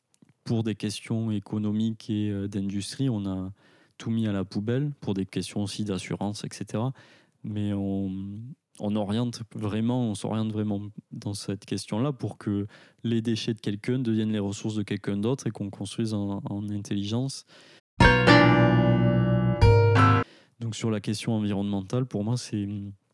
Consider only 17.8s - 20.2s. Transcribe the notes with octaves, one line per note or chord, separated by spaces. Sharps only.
B1 G3 B3 F4 B4 C#5 A#5 G6
A#2 E3 D4 D5
G#2 C3 A#4
G#1 D#2 E6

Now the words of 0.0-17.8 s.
pour des questions économiques et euh, d'industrie, on a tout mis à la poubelle, pour des questions aussi d'assurance, etc. Mais on, on oriente vraiment, on s'oriente vraiment dans cette question-là pour que les déchets de quelqu'un deviennent les ressources de quelqu'un d'autre et qu'on construise en, intelligence.